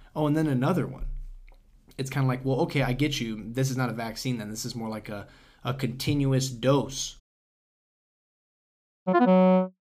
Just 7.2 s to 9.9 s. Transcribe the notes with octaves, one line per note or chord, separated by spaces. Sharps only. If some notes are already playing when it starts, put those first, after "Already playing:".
F#3
F4
B3
F#3